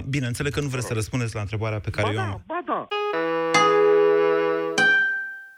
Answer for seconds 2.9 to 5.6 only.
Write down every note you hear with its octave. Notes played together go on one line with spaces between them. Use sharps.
G#4
E3
G#4
G5